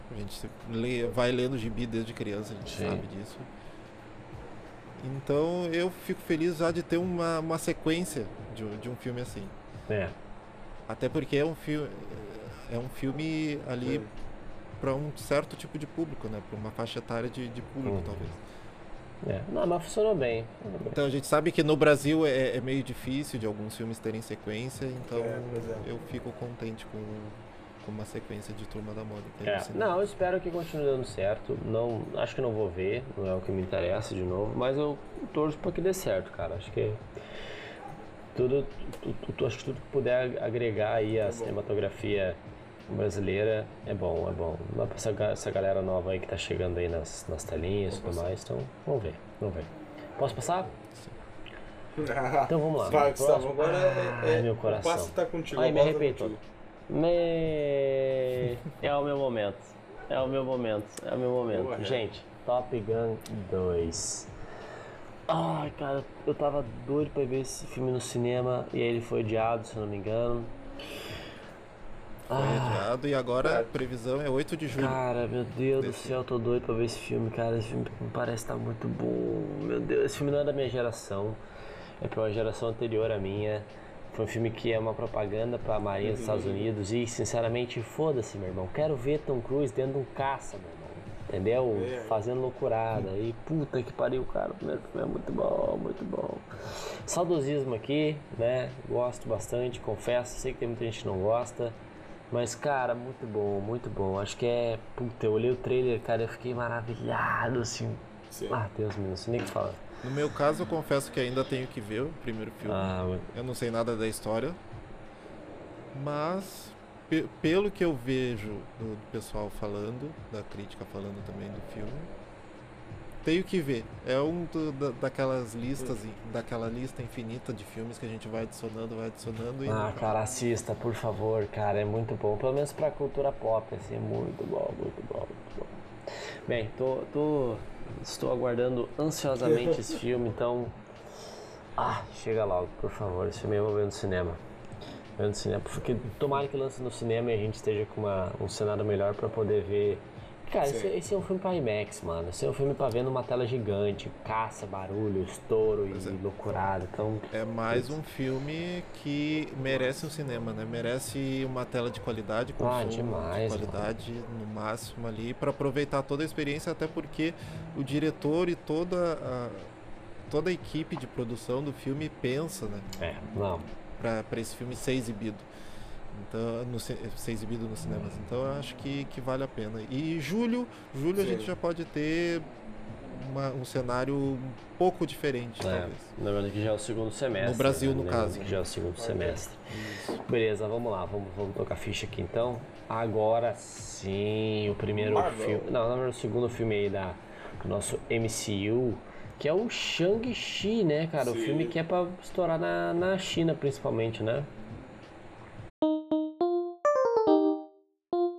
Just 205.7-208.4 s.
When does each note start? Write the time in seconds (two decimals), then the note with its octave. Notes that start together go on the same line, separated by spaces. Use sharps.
205.82 D#4
206.11 D#4
206.41 F4
206.85 D5
206.96 C5
207.05 A#4
207.17 A4
207.27 D#4 G4
208.13 F4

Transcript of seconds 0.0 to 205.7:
A gente lê, vai lendo gibi desde criança, a gente Sim. sabe disso. Então eu fico feliz já de ter uma, uma sequência de, um- de um filme assim. É, Até porque é um filme é um filme ali para um certo tipo de público, né? Para uma faixa etária de, de público, Uhum. talvez. é. Não, mas funcionou bem. Então a gente sabe que no Brasil é, é meio difícil de alguns filmes terem sequência, então É, é. eu fico contente com, com uma sequência de Turma da Mônica. É, não, eu espero que continue dando certo. Não, acho que não vou ver, não é o que me interessa de novo, mas eu torço para que dê certo, cara. Acho que tudo, tu- acho que tudo que puder agregar aí a bom. cinematografia brasileira é bom, é bom. Não é essa, essa galera nova aí que tá chegando aí nas, nas telinhas e tudo mais, então vamos ver, vamos ver. Posso passar? Então vamos lá. Vai, Gustavo, Próximo. agora é, é, Ai, meu o coração. passe tá contigo. Ai, me arrependo. Me... É o meu momento. É o meu momento. É o meu momento. Boa? Gente, Top Gun 2. Ai, cara, eu tava doido pra ver esse filme no cinema e aí ele foi adiado, se eu não me engano. Foi Ah, adiado e agora a É. previsão é 8 de julho. cara, meu Deus do Desse- céu, eu tô doido pra ver esse filme, cara. Esse filme me parece estar muito bom. Meu Deus, esse filme não é da minha geração. É pra uma geração anterior à minha. Foi um filme que é uma propaganda pra Marinha dos Estados Unidos e, sinceramente, foda-se, meu irmão. Quero ver Tom Cruise dentro de um caça, meu irmão. Entendeu? É. Fazendo loucurada. E puta que pariu, cara. O primeiro filme é muito bom, muito bom. Saudosismo aqui, né? Gosto bastante, confesso. Sei que tem muita gente que não gosta. Mas, cara, muito bom, muito bom. Acho que é. Puta, eu olhei o trailer, cara, eu fiquei maravilhado, assim. Sim. Ah, Deus meu, não sei nem o que falar. No meu caso, eu confesso que ainda tenho que ver o primeiro filme. Ah, Eu não sei nada da história, mas pe- pelo que eu vejo do, do pessoal falando, da crítica falando também do filme, tenho que ver. É um do- da- daquelas listas, daquela lista infinita de filmes que a gente vai adicionando, vai adicionando e Ah, cara, assista, por favor, cara, é muito bom. Pelo menos pra cultura pop, assim, é muito bom, muito bom, muito bom. Bem, tô, tô, estou aguardando ansiosamente esse filme, então. Ah, chega logo, por favor. Esse filme eu vou ver no cinema. Ver no cinema. Porque tomara que lance no cinema e a gente esteja com uma, um cenário melhor pra poder ver. Cara, esse, esse é um filme pra IMAX, mano. Esse é um filme pra ver numa tela gigante, caça, barulho, estouro Pois e é. loucurada. Então, É mais um filme que merece um cinema, né? Merece uma tela de qualidade, com Ah, demais, de qualidade no máximo ali, para aproveitar toda a experiência, até porque o diretor e toda a, toda a equipe de produção do filme pensa, né? é, não. Para esse filme ser exibido. Então, no, ser exibido nos cinemas. Então eu acho que, que vale a pena. E julho, julho a Sim. gente já pode ter uma- um cenário um pouco diferente, É, talvez. lembrando que já é o segundo semestre. No Brasil, no Lembrando caso. Que já é o segundo semestre. Beleza, vamos lá, vamos, vamos tocar ficha aqui então. Agora sim, o primeiro Marvel. filme. Não, na verdade, o segundo filme aí da, do nosso MCU, que é o Shang-Chi, né, cara? O Sim. filme que é pra estourar na, na China, principalmente, né?